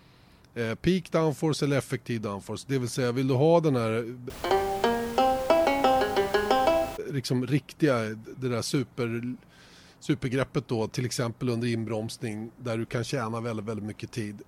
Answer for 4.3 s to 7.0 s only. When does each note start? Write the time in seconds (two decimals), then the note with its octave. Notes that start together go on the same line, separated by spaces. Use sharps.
4.44 F3
4.51 G3
4.84 A#3
5.18 C4
5.50 E4
5.67 C#4
5.84 C4
6.01 G#3
6.16 G3
6.34 G#3
6.51 C4
6.67 E4